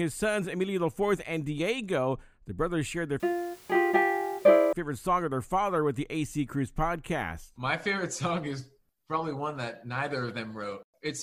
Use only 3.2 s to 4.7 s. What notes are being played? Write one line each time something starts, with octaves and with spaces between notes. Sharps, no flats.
F4
F4 G4 G#4
F4 G4 G#5
E4 G#4 C5 D5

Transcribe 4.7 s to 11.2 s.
favorite song of their father with the AC Cruz podcast. My favorite song is probably one that neither of them wrote. It's